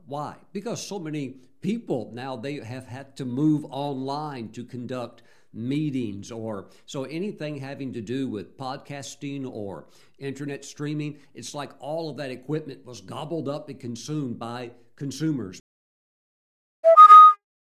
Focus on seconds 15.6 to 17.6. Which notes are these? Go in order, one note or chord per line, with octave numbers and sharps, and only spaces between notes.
E5
D#6
D#6